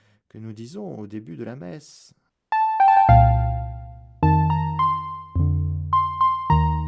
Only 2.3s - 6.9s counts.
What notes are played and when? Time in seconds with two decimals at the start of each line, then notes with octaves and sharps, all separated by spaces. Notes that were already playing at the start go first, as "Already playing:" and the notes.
2.52 A5
2.80 G5
2.88 A5
2.97 G5
3.09 C2 A#2 F5
4.23 F2 D#3 A5
4.50 A#5
4.79 C6
5.36 F2 D3
5.93 C6
6.21 C6
6.50 D#2 D#3 A#5